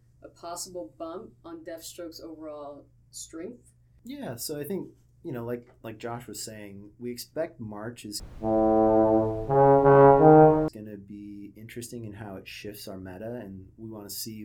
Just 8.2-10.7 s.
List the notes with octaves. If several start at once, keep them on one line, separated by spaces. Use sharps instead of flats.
A2
C#3
C#3
D#3